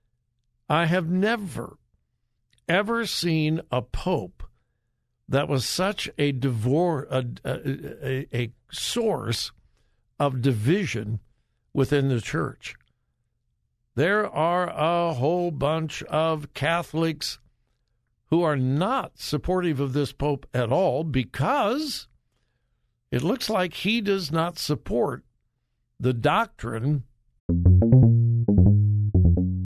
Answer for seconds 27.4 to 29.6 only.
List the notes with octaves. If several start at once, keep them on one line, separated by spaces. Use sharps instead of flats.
F2
F#2
A#2
C3
A#2
G#2
F#2
G#2
F#2
F2
F#2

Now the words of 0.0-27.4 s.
I have never, ever seen a pope that was such a, divor- a, a, a source of division within the church. There are a whole bunch of Catholics who are not supportive of this Pope at all because it looks like he does not support the doctrine